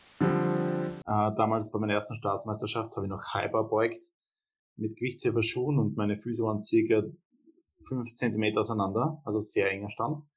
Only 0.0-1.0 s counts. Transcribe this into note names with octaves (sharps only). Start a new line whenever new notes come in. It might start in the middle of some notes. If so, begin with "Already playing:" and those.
D3 F3 G3 C4